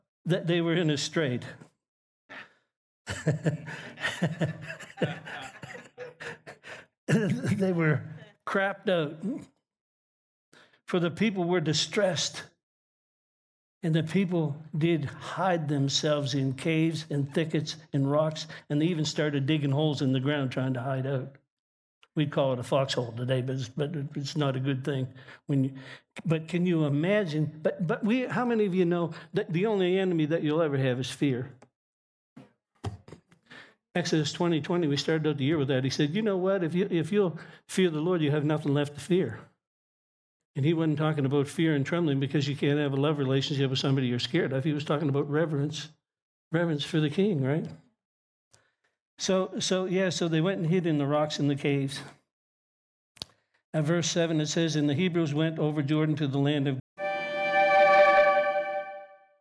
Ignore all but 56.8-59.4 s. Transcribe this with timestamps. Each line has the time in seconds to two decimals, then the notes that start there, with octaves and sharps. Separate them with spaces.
57.00 D5 G5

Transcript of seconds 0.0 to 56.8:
that they were in a strait, they were crapped out. For the people were distressed. And the people did hide themselves in caves and thickets and rocks, and they even started digging holes in the ground trying to hide out. We'd call it a foxhole today, but it's, but it's not a good thing. When you, but can you imagine? But but we, how many of you know that the only enemy that you'll ever have is fear? Exodus 20, 20, we started out the year with that. He said, You know what? If, you, if you'll fear the Lord, you have nothing left to fear. And he wasn't talking about fear and trembling because you can't have a love relationship with somebody you're scared of. He was talking about reverence, reverence for the king, right? So, so yeah, so they went and hid in the rocks in the caves. At verse 7, it says, And the Hebrews went over Jordan to the land of